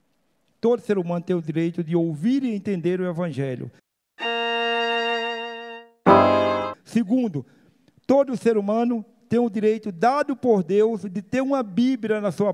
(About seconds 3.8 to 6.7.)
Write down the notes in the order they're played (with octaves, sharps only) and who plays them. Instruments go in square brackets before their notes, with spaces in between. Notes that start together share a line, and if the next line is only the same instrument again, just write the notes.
[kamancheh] A#3 A#5
[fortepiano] G2 G3 B3 [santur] D#4 E4 D#5 [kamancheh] G#4 C5